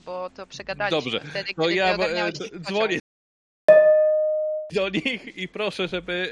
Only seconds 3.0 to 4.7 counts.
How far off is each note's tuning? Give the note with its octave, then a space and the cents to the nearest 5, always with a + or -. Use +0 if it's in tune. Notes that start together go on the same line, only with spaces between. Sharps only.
D#5 -15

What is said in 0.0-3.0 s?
bo to przegadaliśmy Dobrze, wtedy, To ja e, dzwonię